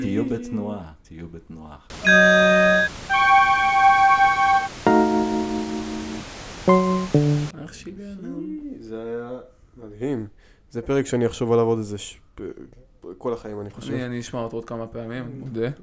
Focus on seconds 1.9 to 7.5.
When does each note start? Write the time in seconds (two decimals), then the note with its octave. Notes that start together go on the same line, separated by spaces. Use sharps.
2.05 F#3 D#5 G6 G#6 D#7
3.09 G5 C#6
4.87 A3 D#4 F#4 F5 A#5
6.68 F#3 C6
7.14 D3